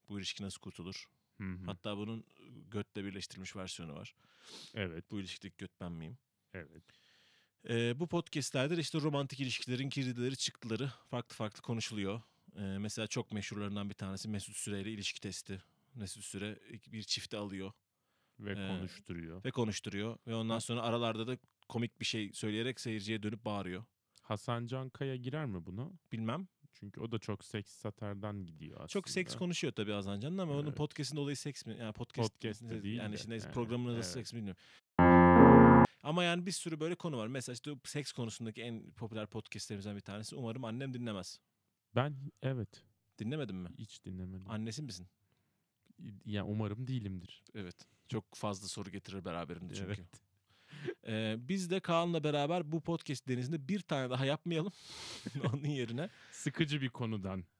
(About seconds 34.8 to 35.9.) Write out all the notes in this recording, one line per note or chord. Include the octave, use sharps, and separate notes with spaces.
F2
C#3 A#3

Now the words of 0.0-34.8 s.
Bu ilişki nasıl kurtulur? Hı hı. Hatta bunun götle birleştirilmiş versiyonu var. Evet. Bu ilişkideki göt ben miyim? Evet. Ee, bu podcastlerde de işte romantik ilişkilerin girdileri çıktıları farklı farklı konuşuluyor. Ee, mesela çok meşhurlarından bir tanesi Mesut Süre ile ilişki testi. Mesut Süre bir çifte alıyor Ve Ee, konuşturuyor. ve konuşturuyor. Ve ondan sonra aralarda da komik bir şey söyleyerek seyirciye dönüp bağırıyor. Hasan Can Kaya girer mi buna? Bilmem. Çünkü o da çok seks satardan gidiyor aslında. Çok seks konuşuyor tabii Azancan'ın ama onun Evet. podcast'in olayı seks mi? Yani podcast, Podcast de değil yani de, yani, programın adı evet. seks mi bilmiyorum.